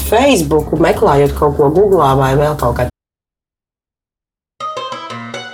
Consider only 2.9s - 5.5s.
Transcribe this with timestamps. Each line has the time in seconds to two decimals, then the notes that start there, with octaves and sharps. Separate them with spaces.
4.60 D#5
4.77 C5
4.92 E4
5.10 A#2
5.34 F#5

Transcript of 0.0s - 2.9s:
Facebook, meklējot kaut ko Google vai vēl kaut kā